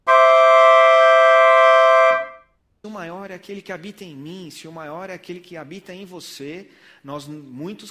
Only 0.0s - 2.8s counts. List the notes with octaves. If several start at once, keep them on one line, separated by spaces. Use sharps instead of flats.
C5 E5 C6 D6